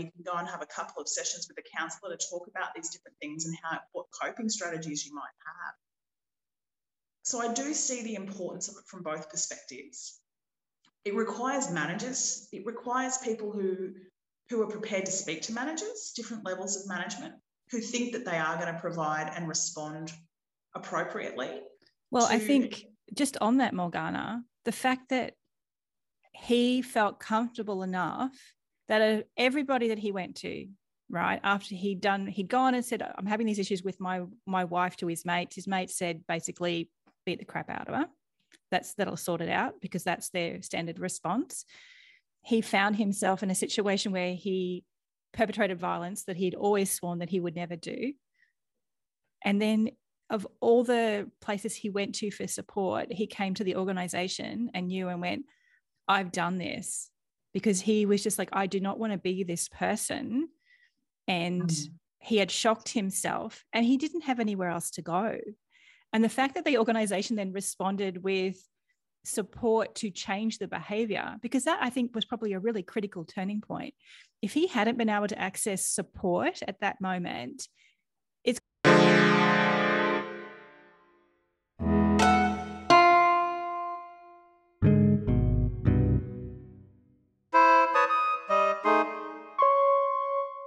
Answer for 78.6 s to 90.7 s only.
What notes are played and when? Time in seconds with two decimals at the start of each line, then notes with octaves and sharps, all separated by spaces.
78.85 D3 F3 G#3
81.81 E2 G#3
82.19 A4 F#5
82.90 F4
84.82 G#2 D3 G#3
85.27 G#1 B2
85.85 C2 G2 B2
87.54 E4 C5
87.95 B4 C#5 A5 D#6
88.09 D#6
88.49 G3 D#5
88.85 A3 D#4 G#4 C6
89.58 C#5 C6 C#6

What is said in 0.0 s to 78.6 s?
you can go and have a couple of sessions with a counsellor to talk about these different things and how what coping strategies you might have. So I do see the importance of it from both perspectives. It requires managers, it requires people who who are prepared to speak to managers, different levels of management, who think that they are going to provide and respond appropriately. Well, to- I think just on that, Morgana, the fact that he felt comfortable enough that uh, everybody that he went to, right after he'd done, he'd gone and said, "I'm having these issues with my my wife." To his mates, his mates said basically, "Beat the crap out of her." That's that'll sort it out because that's their standard response he found himself in a situation where he perpetrated violence that he'd always sworn that he would never do. And then, of all the places he went to for support, he came to the organization and knew and went, I've done this because he was just like, I do not want to be this person. And mm. he had shocked himself and he didn't have anywhere else to go. And the fact that the organization then responded with, support to change the behavior because that I think was probably a really critical turning point. If he hadn't been able to access support at that moment, it's